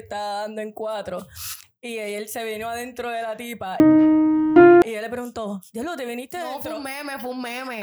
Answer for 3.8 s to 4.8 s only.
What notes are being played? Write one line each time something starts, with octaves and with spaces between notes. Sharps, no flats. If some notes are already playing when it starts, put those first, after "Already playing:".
Already playing: D#4
F4